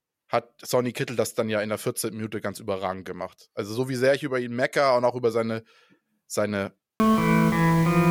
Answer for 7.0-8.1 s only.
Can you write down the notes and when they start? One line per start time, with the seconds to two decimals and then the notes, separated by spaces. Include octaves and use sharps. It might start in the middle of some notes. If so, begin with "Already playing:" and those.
Already playing: A3
7.18 E3
7.52 E3
7.86 F3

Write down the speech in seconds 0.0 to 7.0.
hat Sonny Kittel das dann ja in der 14. Minute ganz überragend gemacht. Also so wie sehr ich über ihn mecker und auch über seine, seine